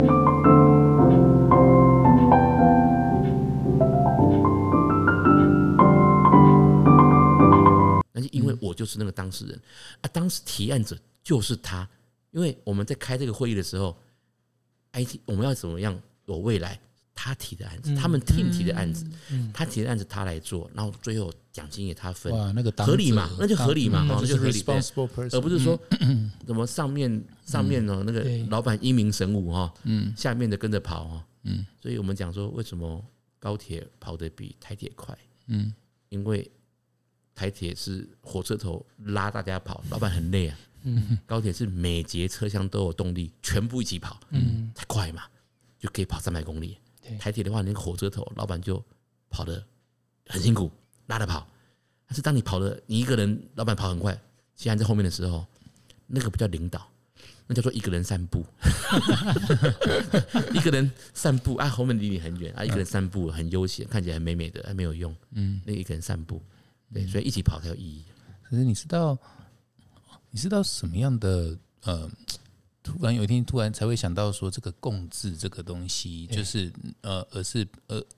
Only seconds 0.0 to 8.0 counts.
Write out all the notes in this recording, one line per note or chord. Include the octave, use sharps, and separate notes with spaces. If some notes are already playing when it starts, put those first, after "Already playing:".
Already playing: E2 D3 A3 C4
D6
C6
E2 D3 A3 C4 E6
C2 C3 F3 C4
C2 C3 F3 C4 C6
E2 C3 E3 B3 A5
G5
E2 C3 E3 B3 F5
D2 C3 G3
D2 C3 G3
E5
F5
G5
G2 E3 A3 D4 A5
C6
G2 E3 A3 D4 D6
E6
F6
F2 D3 G3 D4 E6
F2 D3 G3 D4 C6
C6
E2 D3 G3 B5
E2 D3 G3 D6
C6
D6
G2 E3 G3 D4 D6
C6
C6
B5